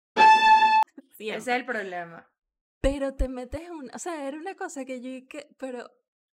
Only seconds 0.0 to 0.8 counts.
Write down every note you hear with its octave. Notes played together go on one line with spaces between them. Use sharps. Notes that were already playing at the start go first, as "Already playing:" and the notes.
A5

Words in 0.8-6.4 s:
Ese es el problema. Pero te metes en un... O sea, era una cosa que yo... Que, pero,